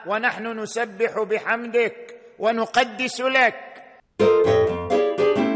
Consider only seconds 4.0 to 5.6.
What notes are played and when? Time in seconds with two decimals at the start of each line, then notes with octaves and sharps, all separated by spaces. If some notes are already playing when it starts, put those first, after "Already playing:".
4.19 F4 A4 A#4 C5 D#5
4.44 F2 A2 E4 G4 C#5 D#5
4.67 F2 C4
4.90 E4 G4 G#4 C#5 D5 F5
5.18 D4 G4 G#4 C5 D5
5.36 A3 C4 C#4 E4 G4